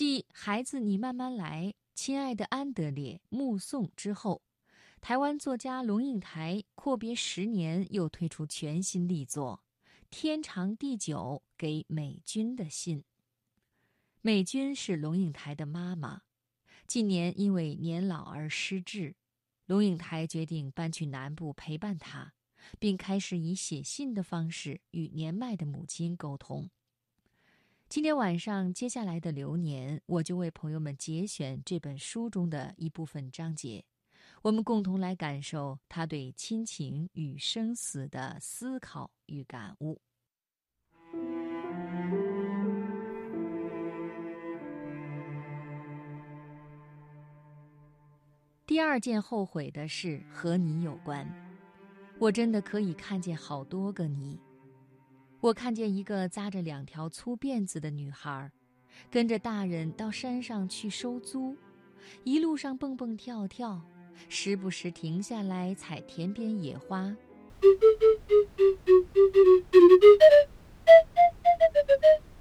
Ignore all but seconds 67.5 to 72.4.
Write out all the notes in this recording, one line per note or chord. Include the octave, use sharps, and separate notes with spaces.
G4
A4
A4
G#4
G4
F#4
G4
G4
F#4
F#4
F4
F#4
G#4
D#5
D5
E5
F5
F5
E5
D5
C#5
D#5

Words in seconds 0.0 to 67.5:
继《孩子，你慢慢来》《亲爱的安德烈》《目送》之后，台湾作家龙应台阔别十年又推出全新力作《天长地久给美军的信》。美军是龙应台的妈妈，近年因为年老而失智，龙应台决定搬去南部陪伴她，并开始以写信的方式与年迈的母亲沟通。今天晚上，接下来的流年，我就为朋友们节选这本书中的一部分章节，我们共同来感受他对亲情与生死的思考与感悟。第二件后悔的事和你有关，我真的可以看见好多个你。我看见一个扎着两条粗辫子的女孩，跟着大人到山上去收租，一路上蹦蹦跳跳，时不时停下来采田边野花，